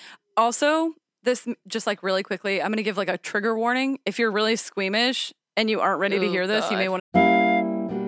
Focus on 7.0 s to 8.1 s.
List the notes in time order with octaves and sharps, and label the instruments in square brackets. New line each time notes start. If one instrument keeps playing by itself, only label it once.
[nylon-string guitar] G3 A#3 C#4 E4 [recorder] F5
[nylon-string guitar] B2 G3 A#3 D4 F#4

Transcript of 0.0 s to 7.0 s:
Also, this just like really quickly, I'm going to give like a trigger warning. If you're really squeamish and you aren't ready to Oh, hear this, you may want